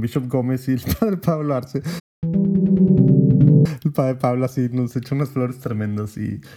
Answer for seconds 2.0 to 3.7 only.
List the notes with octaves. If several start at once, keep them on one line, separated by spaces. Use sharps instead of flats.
E3
G3
G3
F#3
G3
F#3
D3
C3
D3
B2
D3
E3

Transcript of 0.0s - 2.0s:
Bishop Gómez y el padre Pablo Arce.